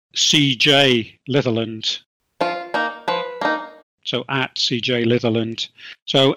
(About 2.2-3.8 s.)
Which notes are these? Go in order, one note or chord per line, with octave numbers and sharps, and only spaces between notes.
F3 F4
A#3 D#4
F3 B4
A#3 D#4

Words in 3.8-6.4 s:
so at CJ Litherland. So